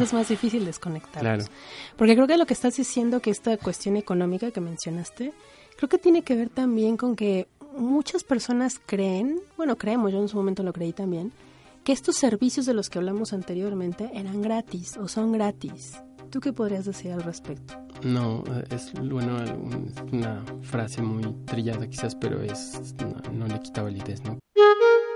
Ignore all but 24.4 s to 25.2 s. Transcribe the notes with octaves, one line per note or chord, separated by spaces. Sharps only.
G#4
A#4